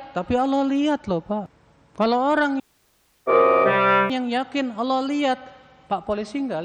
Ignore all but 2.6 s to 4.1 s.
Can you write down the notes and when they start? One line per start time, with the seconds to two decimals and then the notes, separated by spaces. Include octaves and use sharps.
3.27 F#2 C3 F4 A#4 D#5 D6
3.64 C3 G3